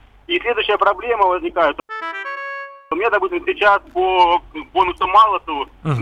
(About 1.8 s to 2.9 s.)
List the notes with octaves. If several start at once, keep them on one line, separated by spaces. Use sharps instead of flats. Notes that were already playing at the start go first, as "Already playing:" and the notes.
A4
E4
G4
C#5
C#5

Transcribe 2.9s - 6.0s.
У меня, допустим, сейчас по бонусу малосу угу.